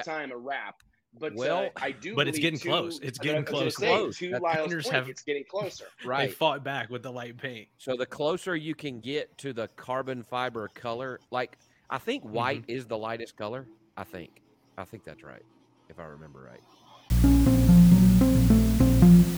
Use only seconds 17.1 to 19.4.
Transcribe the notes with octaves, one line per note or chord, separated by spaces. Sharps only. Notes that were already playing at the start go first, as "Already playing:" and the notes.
Already playing: A#1
C#4
A#1 C4
F3
A#1 F#3
C4
A#1
A3
A#1 C4
F3